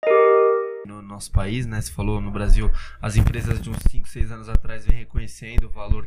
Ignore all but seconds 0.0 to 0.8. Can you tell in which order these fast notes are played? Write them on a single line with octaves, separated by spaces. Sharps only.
D#5 A#4 G4